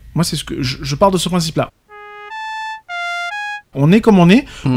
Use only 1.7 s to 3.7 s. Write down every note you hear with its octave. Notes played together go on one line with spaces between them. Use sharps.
G#4
A5
F5
G#5